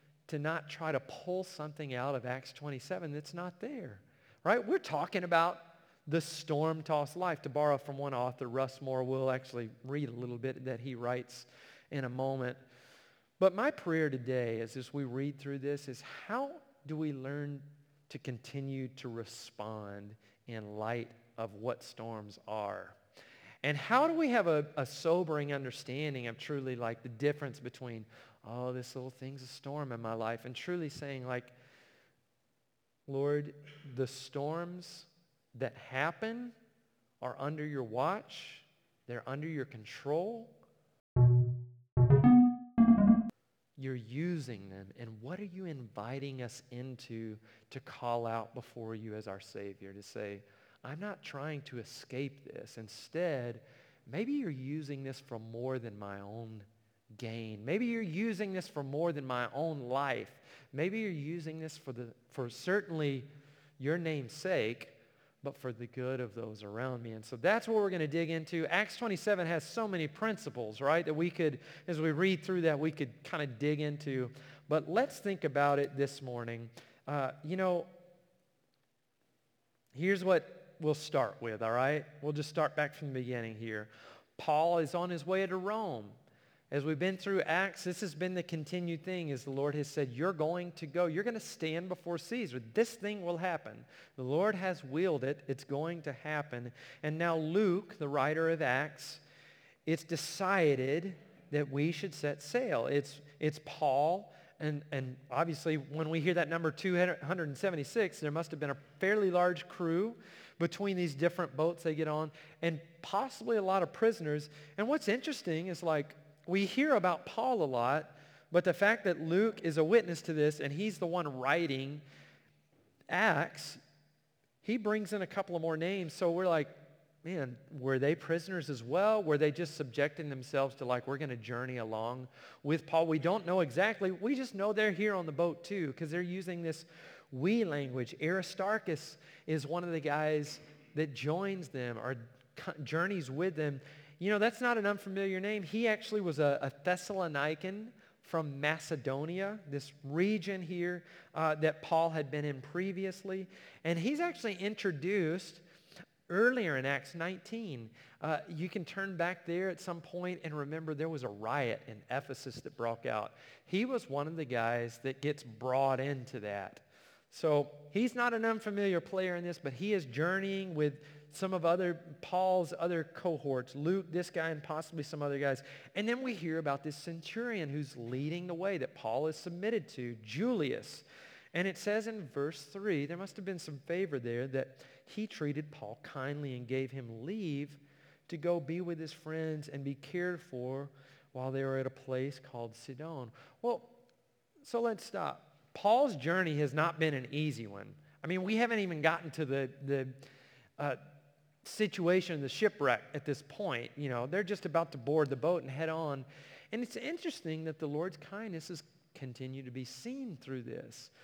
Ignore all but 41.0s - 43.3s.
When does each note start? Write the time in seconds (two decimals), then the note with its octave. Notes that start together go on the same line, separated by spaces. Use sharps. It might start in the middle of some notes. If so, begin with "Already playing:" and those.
41.16 B2
41.97 B2
42.10 C#3
42.24 B3
42.78 A#3
42.88 A#3
42.98 G#3
43.07 A#3